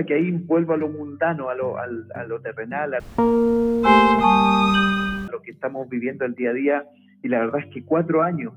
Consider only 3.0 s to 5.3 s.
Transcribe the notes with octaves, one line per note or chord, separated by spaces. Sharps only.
A#3 A#4
A3 G4 C5 G#5 E6
G3 G#5 A5 C#6 D#6
G6 F#7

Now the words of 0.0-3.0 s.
que ahí vuelvo a lo mundano, a lo, a lo terrenal, a